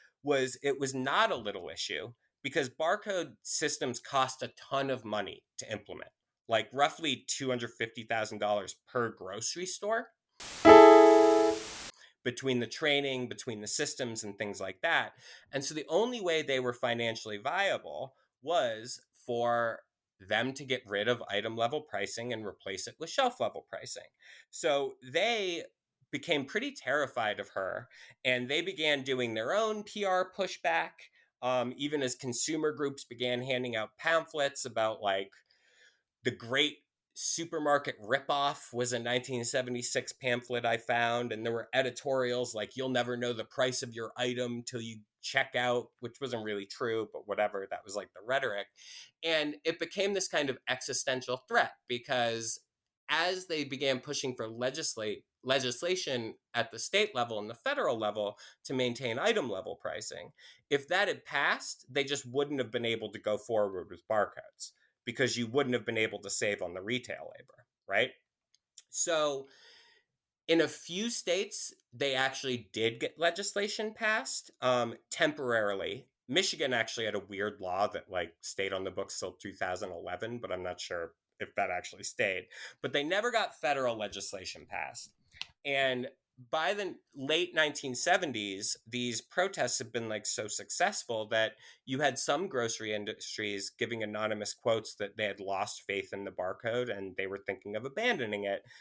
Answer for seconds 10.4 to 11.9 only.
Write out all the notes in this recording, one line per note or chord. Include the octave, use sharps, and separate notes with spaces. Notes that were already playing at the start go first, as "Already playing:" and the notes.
E4 G#4 A4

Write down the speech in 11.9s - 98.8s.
between the training, between the systems, and things like that. And so the only way they were financially viable was for them to get rid of item level pricing and replace it with shelf level pricing. So they became pretty terrified of her and they began doing their own PR pushback. Um, even as consumer groups began handing out pamphlets about like the great supermarket ripoff was a 1976 pamphlet I found, and there were editorials like "You'll never know the price of your item till you check out," which wasn't really true, but whatever. That was like the rhetoric, and it became this kind of existential threat because as they began pushing for legislate legislation at the state level and the federal level to maintain item level pricing, if that had passed, they just wouldn't have been able to go forward with barcodes because you wouldn't have been able to save on the retail labor, right? So, in a few states, they actually did get legislation passed um, temporarily. Michigan actually had a weird law that like stayed on the books till 2011, but I'm not sure if that actually stayed. But they never got federal legislation passed. And by the late 1970s, these protests have been like so successful that you had some grocery industries giving anonymous quotes that they had lost faith in the barcode and they were thinking of abandoning it